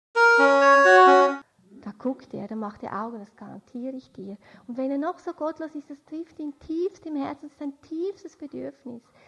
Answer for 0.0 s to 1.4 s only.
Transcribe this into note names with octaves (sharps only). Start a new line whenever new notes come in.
A#4
C#4
C#5
F#4
C#4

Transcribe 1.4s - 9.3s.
da guckt er, da macht er Augen, das garantiere ich dir. Und wenn er noch so gottlos ist, das trifft ihn tiefst im Herzen, das ist sein tiefstes Bedürfnis.